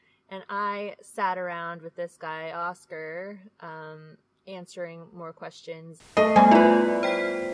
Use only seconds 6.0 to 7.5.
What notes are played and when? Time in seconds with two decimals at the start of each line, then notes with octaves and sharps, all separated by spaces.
6.17 A3 D#5 C7
6.36 G3 A3 B3 G#5
6.51 E4 F4 B4 D5
7.03 C5 G5 B6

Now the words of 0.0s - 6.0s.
And I sat around with this guy, Oscar, um, answering more questions.